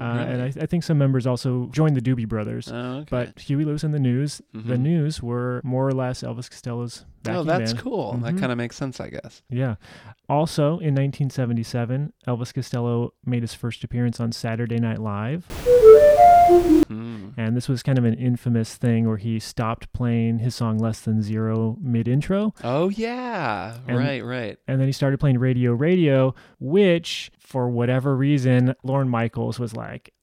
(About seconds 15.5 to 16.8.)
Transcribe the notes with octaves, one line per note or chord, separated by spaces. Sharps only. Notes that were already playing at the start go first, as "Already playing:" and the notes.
B4
A4
D5
F5
F4
D#4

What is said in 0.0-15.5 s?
Uh, really? And I, I think some members also joined the Doobie Brothers. oh, okay. But Huey Lewis and The News, The Mhm. News were more or less Elvis Costello's backing oh, that's band. cool. That Mhm. kind of makes sense, I guess. Yeah. Also, in 1977, Elvis Costello made his first appearance on Saturday Night Live.